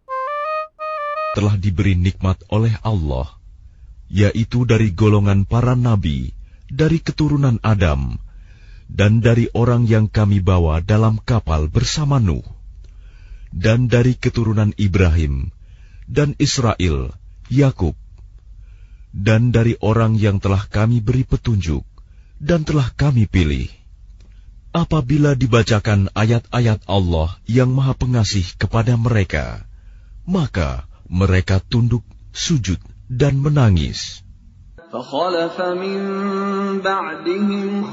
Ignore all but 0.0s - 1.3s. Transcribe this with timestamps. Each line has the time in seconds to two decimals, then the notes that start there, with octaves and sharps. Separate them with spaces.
0.10 C5
0.27 D5
0.45 D#5
0.80 D#5
0.98 D5
1.16 D#5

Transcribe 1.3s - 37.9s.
telah diberi nikmat oleh Allah, yaitu dari golongan para nabi, dari keturunan Adam, dan dari orang yang kami bawa dalam kapal bersama Nuh, dan dari keturunan Ibrahim, dan Israel, Yakub, dan dari orang yang telah kami beri petunjuk, dan telah kami pilih Apabila dibacakan ayat-ayat Allah yang Maha Pengasih kepada mereka, maka mereka tunduk, sujud, dan menangis. فخلف من بعدهم